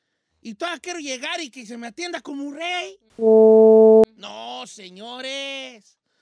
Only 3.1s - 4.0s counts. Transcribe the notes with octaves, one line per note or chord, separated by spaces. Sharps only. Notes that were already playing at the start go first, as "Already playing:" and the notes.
A3